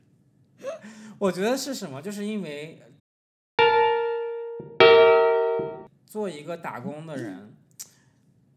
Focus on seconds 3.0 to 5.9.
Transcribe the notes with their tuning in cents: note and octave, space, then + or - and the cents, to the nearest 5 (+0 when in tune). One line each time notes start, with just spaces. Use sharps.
A#4 +0 A5 -10
G4 -35 A#4 -15 E5 -40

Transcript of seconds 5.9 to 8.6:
做一个打工的人